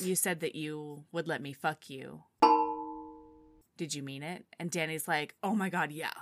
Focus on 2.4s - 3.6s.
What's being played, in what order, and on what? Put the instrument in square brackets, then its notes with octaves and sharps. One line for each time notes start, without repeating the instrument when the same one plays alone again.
[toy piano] D#4 A#4 A5 B5 C6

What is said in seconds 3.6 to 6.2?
Did you mean it?" And Danny's like, "Oh my god, yeah.